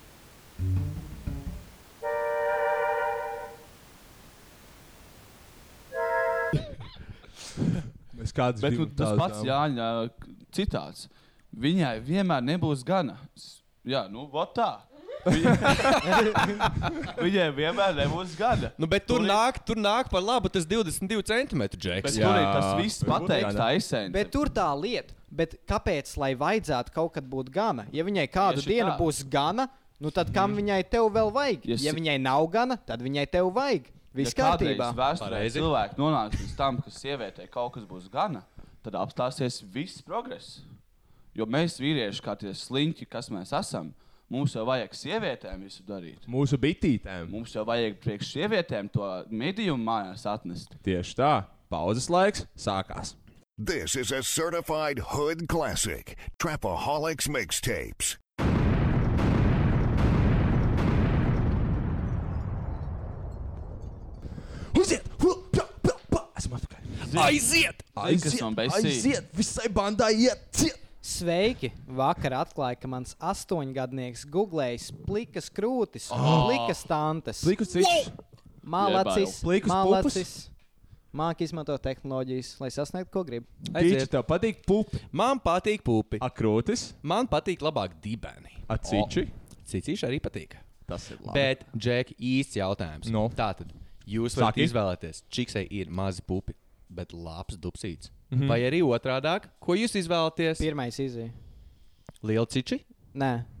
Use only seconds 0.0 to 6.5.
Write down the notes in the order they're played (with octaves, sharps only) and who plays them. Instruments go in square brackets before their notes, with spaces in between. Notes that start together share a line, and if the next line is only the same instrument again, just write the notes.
[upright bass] F#2
D3
D#3
G#3
C#3
G3
[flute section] A#4 B4 D5 G5
A#4 C5 E5 G#6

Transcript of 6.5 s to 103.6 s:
Mēs kādus Bet nu, tas pats. Jāņa citāts. Viņai vienmēr nebūs gana. Jā, nu, vot tā. Viņai vienmēr nebūs gana. Nu, bet tur Tur nāk, tur nāk par labu tas 22 centimetru džeks. tur ir tas viss pateikts, esence. Bet tur tā lieta, bet kāpēc, lai vajadzētu kaut kad būt gana? Ja viņai kādu Tieši dienu tā. būs gana, nu tad kam viņai tev vēl vajag? Ja Ja viņai nav gana, tad viņai tev vajag. Viss kārtībā. Vēsturē cilvēki nonāks līdz tam, ka sievietei kaut kas būs gana, tad apstāsies viss progress. Jo mēs, vīrieši, kā tie sliņķi, kas mēs esam, mums jau vajag sievietēm visu darīt. Mūsu bitītēm. Mums jau vajag priekš sievietēm to medījumu mājās atnest. Tieši tā. Pauzes laiks sākās. This is a certified hood classic. Trapaholics mixtapes. Uziet! Esam atpakaļ. Aiziet! Man besī? Aiziet! Visai bandai iet! Ciet! Sveiki! Vakar atklāja, ka mans astoņgadnieks googlējis plikas krūtis, oh. plikas tantes, Plikus cišs. malacis, Plikas malacis. Māk izmantot tehnoloģijas, lai sasniegtu, ko grib. Aiziet. tev patīk pupi. Man patīk pupi. Akrūtis. Man patīk labāk dibeni. Aciči. Cicīši arī patīk. Tas ir labi. Bet, Džek, īsts jautājums. Nu? Tātad, jūs varat Saki. izvēlēties, čiksai ir mazi pupi, bet labs dupsīts. Mm. -hmm. Vai arī otrādi, ko jūs izvēlaties? Pirmais izēja. Liela ciči, Nē,